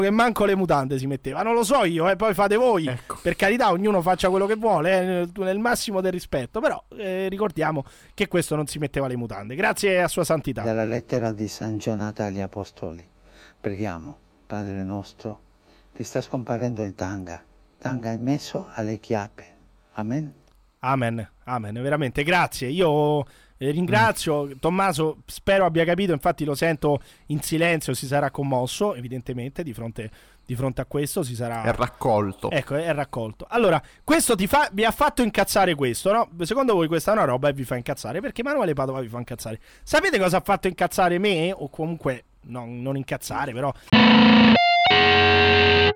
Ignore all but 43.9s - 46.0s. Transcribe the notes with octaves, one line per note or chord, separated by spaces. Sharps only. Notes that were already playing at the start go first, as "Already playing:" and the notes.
A3 B3
F5
G#4 F#5